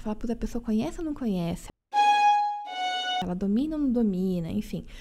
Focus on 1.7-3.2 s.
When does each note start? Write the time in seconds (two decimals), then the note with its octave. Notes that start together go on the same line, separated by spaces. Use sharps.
1.93 G#5
2.70 F#5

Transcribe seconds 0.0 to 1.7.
Falar, pois a pessoa conhece ou não conhece?